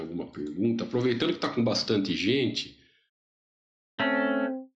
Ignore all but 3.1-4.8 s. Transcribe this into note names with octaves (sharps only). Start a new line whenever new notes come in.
A3 C4 C#4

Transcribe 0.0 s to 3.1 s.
alguma pergunta. Aproveitando que está com bastante gente,